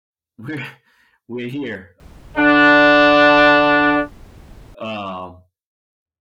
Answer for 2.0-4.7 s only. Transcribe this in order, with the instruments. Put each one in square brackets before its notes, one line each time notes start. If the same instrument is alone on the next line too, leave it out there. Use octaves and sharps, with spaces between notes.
[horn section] D3 D4